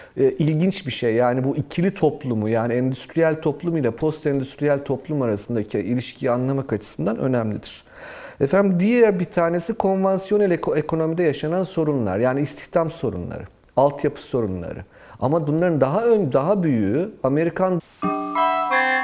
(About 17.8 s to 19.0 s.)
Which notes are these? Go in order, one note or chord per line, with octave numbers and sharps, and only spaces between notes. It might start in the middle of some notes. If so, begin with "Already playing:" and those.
F#3 D4 D6
E5 F#5 B5
C4 C#6 G#6 A6